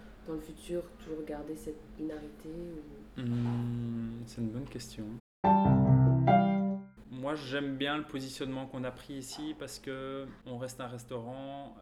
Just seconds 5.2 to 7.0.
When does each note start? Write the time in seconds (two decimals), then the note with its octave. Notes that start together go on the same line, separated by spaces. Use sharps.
5.44 G3 G5 A5
5.65 C2
5.85 C3
6.07 E3
6.27 G3 F5 G5